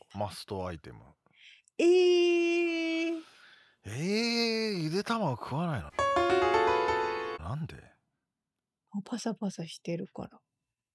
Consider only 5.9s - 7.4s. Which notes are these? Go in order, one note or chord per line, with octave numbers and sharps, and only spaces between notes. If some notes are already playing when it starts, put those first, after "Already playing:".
C#5
F4
F#4
G#4
A4
B4
A4